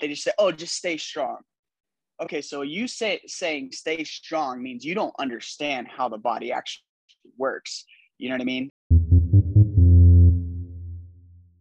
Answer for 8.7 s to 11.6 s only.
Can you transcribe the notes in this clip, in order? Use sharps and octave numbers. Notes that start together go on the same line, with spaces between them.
E2
F2
G2
G#2
F2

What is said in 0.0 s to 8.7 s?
They just say, "Oh, just stay strong." Okay, so you say saying stay strong means you don't understand how the body actually works. You know what I mean?